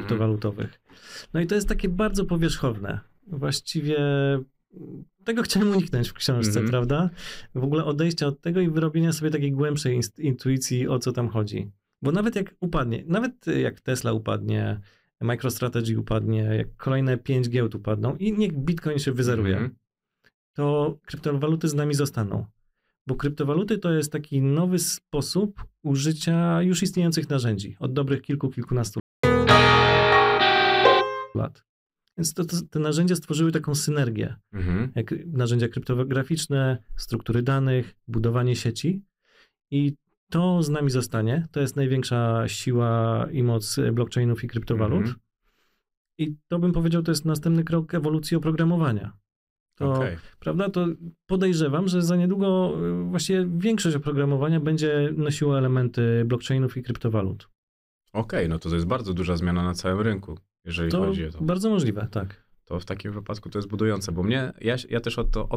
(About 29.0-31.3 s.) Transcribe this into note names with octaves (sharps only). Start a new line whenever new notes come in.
E1 B3
B1 G#4 A#4 D#5
G5 C#6 A#6
F#4 G4
G#4 C5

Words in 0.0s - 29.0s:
kryptowalutowych. No i to jest takie bardzo powierzchowne. Właściwie tego chciałem uniknąć w książce, mm -hmm. prawda? W ogóle odejścia od tego i wyrobienia sobie takiej głębszej intuicji, o co tam chodzi. Bo nawet jak upadnie, nawet jak Tesla upadnie, MicroStrategy upadnie, jak kolejne pięć giełd upadną i niech Bitcoin się wyzeruje, mm -hmm to kryptowaluty z nami zostaną. Bo kryptowaluty to jest taki nowy sposób użycia już istniejących narzędzi od dobrych kilku, kilkunastu